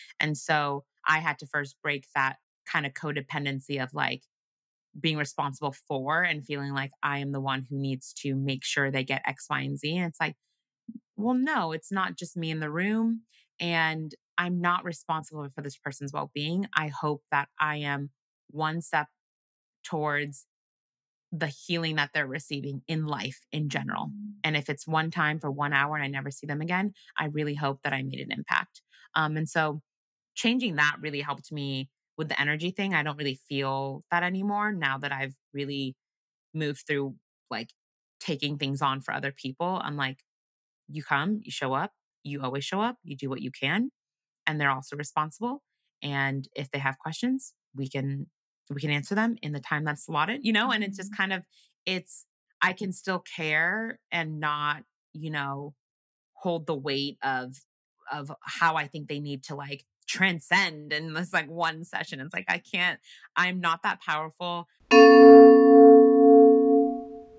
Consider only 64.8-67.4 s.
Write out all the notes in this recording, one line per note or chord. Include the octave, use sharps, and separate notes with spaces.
B3 C#4 A4 F5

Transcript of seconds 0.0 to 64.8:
And so I had to first break that kind of codependency of like being responsible for and feeling like I am the one who needs to make sure they get X, Y, and Z. And it's like, well, no, it's not just me in the room. And I'm not responsible for this person's well being. I hope that I am one step towards the healing that they're receiving in life in general. Mm-hmm. And if it's one time for one hour and I never see them again, I really hope that I made an impact. Um, and so changing that really helped me with the energy thing, I don't really feel that anymore now that I've really moved through like taking things on for other people. I'm like, you come, you show up, you always show up, you do what you can, and they're also responsible. And if they have questions, we can we can answer them in the time that's allotted, you know, and it's just mm-hmm. kind of it's I can still care and not, you know, hold the weight of of how I think they need to like transcend in this like one session. It's like I can't, I'm not that powerful.